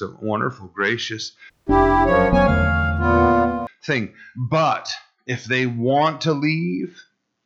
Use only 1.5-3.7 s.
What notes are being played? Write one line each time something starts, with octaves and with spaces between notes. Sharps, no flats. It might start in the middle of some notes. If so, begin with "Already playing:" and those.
F1 D4 E4 G4
F#2 F3 C#5
F1 F#3 B3 C#4 C#5 G#5
E2 D3 A3 F5
A#2 B3 F4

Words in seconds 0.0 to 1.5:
a wonderful, gracious